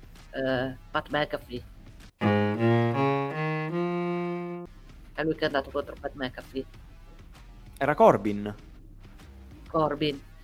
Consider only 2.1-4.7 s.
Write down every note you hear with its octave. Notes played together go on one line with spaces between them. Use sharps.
G#2
A#2
C#3
D#3
F3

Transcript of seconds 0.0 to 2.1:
Eh, Pat McAfee.